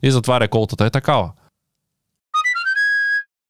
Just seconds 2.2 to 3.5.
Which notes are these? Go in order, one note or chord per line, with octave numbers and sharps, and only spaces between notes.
D#6
B6
F6
G6
G#6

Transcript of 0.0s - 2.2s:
и затова реколтата е такава.